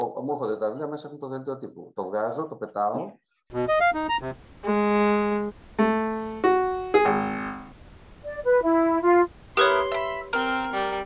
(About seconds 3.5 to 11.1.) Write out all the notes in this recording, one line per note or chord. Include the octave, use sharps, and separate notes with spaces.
B2
D#5
F5
D#4
A#5
C3
G#3
A3
F#4
G#4
G#1
D5
B4
E4
F4
B3 E4 G4 A#4 B4 C#5 C6
E5 B5
C4 A#4
G3